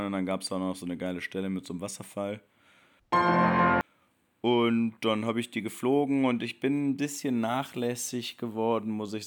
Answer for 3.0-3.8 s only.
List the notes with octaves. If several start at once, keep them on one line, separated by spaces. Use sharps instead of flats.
F3 C6
F1
F2
F3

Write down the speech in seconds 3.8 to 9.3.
Und dann habe ich die geflogen und ich bin ein bisschen nachlässig geworden, muss ich